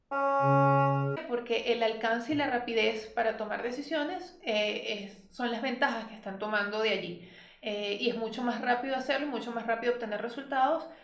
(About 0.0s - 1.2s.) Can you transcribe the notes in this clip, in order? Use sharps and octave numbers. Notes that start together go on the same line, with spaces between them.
C#4
C#3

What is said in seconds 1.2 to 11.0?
Porque el alcance y la rapidez para tomar decisiones eh, son las ventajas que están tomando de allí. Eh, y es mucho más rápido hacerlo, mucho más rápido obtener resultados